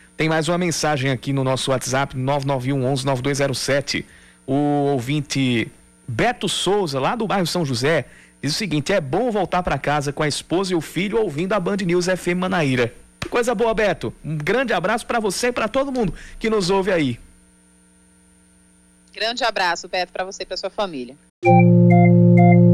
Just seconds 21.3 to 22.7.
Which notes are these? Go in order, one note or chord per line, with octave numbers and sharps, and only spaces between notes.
A#2 F3 G5
F5
F5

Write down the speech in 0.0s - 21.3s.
tem mais uma mensagem aqui no nosso WhatsApp 991 11 9207. O ouvinte Beto Souza, lá do bairro São José, diz o seguinte: é bom voltar para casa com a esposa e o filho ouvindo a Band News FM Manaíra. Coisa boa, Beto. Um grande abraço para você e para todo mundo que nos ouve aí. Grande abraço, Beto, para você e para sua família.